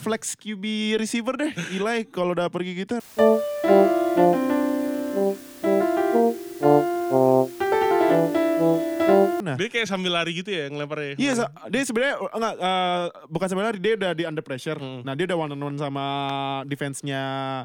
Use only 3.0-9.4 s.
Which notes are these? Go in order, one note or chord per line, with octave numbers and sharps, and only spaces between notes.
A3 D5
E4
G3 F4
F3 D4
C4
D4
G3
G3 E4
F4
G4
A#3
D3 F4
C3
G4
A4
G4
F4
E4
E3 D4
E4
E3
E4
G3 F4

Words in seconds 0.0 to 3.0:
flex QB receiver deh. Gila kalau udah pergi gitu